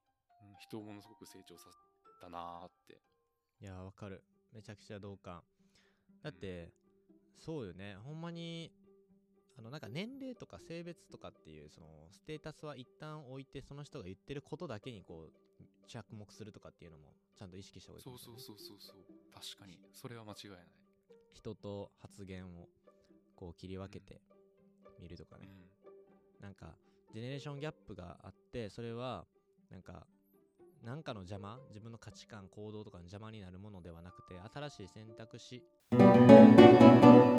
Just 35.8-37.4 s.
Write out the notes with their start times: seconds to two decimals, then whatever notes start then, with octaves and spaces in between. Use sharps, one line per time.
35.92 B2
35.99 G3 B3
36.14 B2
36.29 A3 C#4
36.37 B2
36.58 B2 D4 F#4
36.80 B2 C#4 E4
37.02 B2 B3 D4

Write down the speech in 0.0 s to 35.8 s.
うん人をものすごく成長させたなーって。いやわかる。めちゃくちゃ同感。だって、そうよね。ほんまにあのなんか年齢とか性別とかっていうそのステータスは一旦置いてその人が言ってることだけにこう着目するとかっていうのもちゃんと意識した方がいいとそう思そうそうそう。確かに。それは間違いない、人と発言をこう切り分けて見るとかね、うん。なんかジェネレーションギャップがあってそれはなんかなんかの邪魔自分の価値観行動とかの邪魔になるものではなくて新しい選択肢